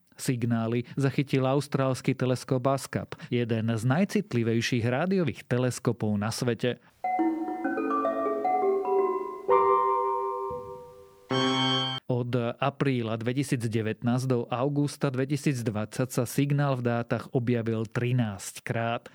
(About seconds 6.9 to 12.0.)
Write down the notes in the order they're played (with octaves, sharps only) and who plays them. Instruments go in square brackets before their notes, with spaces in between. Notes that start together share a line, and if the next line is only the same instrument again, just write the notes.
[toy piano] F#5
E4
F4
C#4
A4
D6
E5
G#4
F#5
G4
B5
F#4
[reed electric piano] G4 B4 A#5 C6 D6
[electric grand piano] C3 [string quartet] C4 C#6 G6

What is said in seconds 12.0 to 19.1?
Od apríla 2019 do augusta 2020 sa signál v dátach objavil 13 krát.